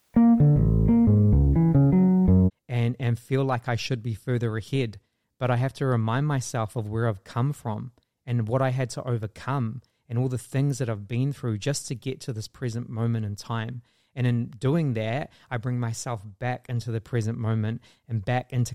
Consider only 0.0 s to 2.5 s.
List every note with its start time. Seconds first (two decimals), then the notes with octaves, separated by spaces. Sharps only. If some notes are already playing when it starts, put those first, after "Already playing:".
0.16 A#3
0.40 D3
0.56 A1
0.88 A#3
1.07 G#2
1.32 C#2
1.56 E3
1.75 C#3
1.92 F#3
2.28 F#2